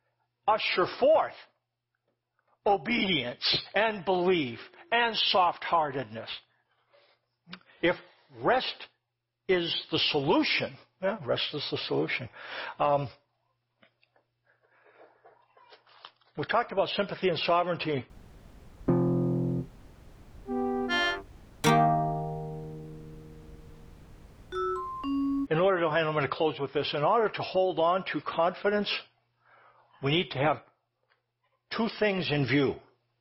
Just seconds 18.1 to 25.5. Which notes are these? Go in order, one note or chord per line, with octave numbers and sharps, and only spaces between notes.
C3 F3
B3 G4
G2 F4
D#3 A#3 G4
F#4 E6
C6
C#4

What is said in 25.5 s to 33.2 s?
In order to, and I'm going to close with this, in order to hold on to confidence, we need to have two things in view.